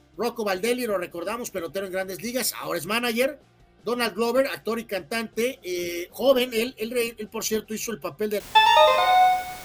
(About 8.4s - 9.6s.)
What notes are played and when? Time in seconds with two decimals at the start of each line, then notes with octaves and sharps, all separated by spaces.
8.55 A5
8.66 A#5
8.77 D#5
8.87 C5
8.98 F#5